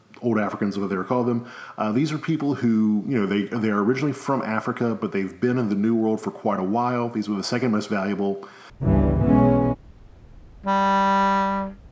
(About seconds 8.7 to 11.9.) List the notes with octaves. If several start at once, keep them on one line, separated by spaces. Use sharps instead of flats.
G1 C#2 G2 E3
B1 E3 G#3 B3 C#4
G3